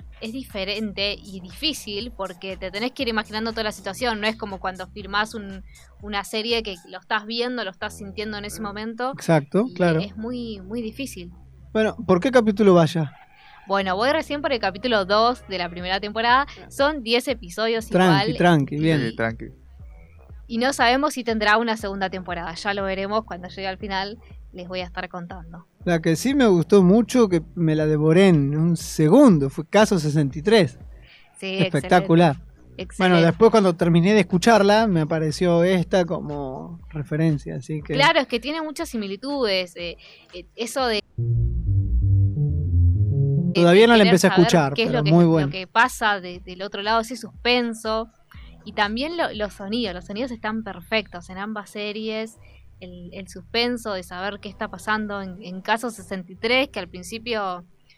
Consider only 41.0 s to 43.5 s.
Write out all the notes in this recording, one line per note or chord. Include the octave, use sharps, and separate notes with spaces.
A#2
A#1
A1
G2
A#1
G2
D3
E2
F2
G#2
C#3
F3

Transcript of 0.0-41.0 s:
es diferente y difícil porque te tenés que ir imaginando toda la situación. No es como cuando filmás un- una serie que lo estás viendo, lo estás sintiendo en ese momento. Exacto, claro. Es muy, muy difícil. Bueno, ¿por qué capítulo vaya? Bueno, voy recién por el capítulo 2 de la primera temporada. Son 10 episodios Tranqui, igual. tranqui, bien. Sí, tranqui. Y no sabemos si tendrá una segunda temporada. Ya lo veremos cuando llegue al final. Les voy a estar contando. La que sí me gustó mucho, que me la devoré en un segundo, fue Caso 63. Sí, Espectacular. excelente, Bueno, después cuando terminé de escucharla, me apareció esta como referencia, así que... Claro, es que tiene muchas similitudes. eh, eh, eso de.